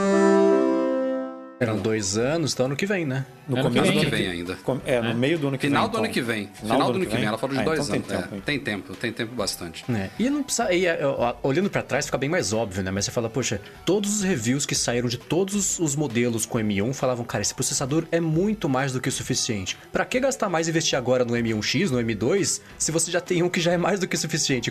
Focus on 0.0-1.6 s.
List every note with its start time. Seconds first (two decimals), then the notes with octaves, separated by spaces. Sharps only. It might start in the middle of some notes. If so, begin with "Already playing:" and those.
Already playing: G3
0.11 E4
0.52 C4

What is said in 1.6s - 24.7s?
Eram Pro. dois anos, então ano que vem, né? No Ano que começo vem. do Ano que vem ainda. É, no meio do ano que Final vem. do ano então. que vem. Final, do ano que vem. Ela falou de Ah, dois então anos. Tem É, tempo, hein? tem tempo, tem tempo bastante. É, E não precisa. E, é, ó, olhando pra trás fica bem mais óbvio, né? Mas você fala, poxa, todos os reviews que saíram de todos os- os modelos com M1 falavam, cara, esse processador é muito mais do que o suficiente. Pra que gastar mais e investir agora no M1X, no M2, se você já tem um que já é mais do que suficiente?